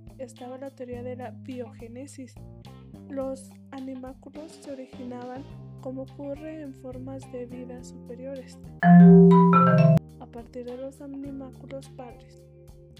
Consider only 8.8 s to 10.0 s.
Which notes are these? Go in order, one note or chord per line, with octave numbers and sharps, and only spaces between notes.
F3
G4
B5
C3
D#3
E5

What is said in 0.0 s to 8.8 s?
estaba la teoría de la biogénesis. Los animáculos se originaban como ocurre en formas de vida superiores,